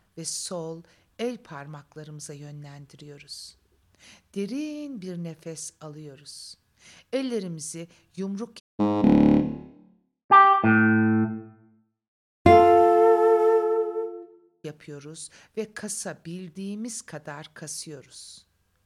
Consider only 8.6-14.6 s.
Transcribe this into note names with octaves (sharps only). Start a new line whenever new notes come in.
G#2
D1
G4
A2
F4 A4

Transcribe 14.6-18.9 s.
yapıyoruz ve kasa bildiğimiz kadar kasıyoruz.